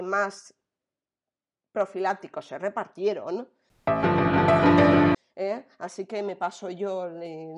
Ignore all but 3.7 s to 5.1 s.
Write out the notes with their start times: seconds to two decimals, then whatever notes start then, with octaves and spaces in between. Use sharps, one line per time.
3.87 A1 E5
4.03 G2 D3 F3
4.18 A1
4.33 G2 D3 F3
4.48 A1 E5
4.63 G2 D3 F3 B4
4.78 A1 D5
4.93 D3 F3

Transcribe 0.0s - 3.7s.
más profilácticos se repartieron,